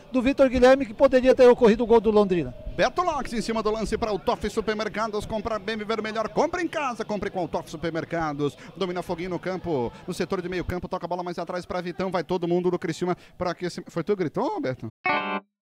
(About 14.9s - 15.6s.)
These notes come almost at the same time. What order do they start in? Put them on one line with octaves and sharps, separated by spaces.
F#4 D4 G#3 C5 G3